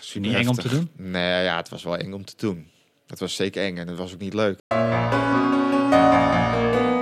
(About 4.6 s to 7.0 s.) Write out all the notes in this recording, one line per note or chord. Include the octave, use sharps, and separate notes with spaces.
A#2 C#5 E5
A#1
C#4 B4
B2
C#4
C#4
A#1 D#5 F#5
A#1
A#1
A#3
B3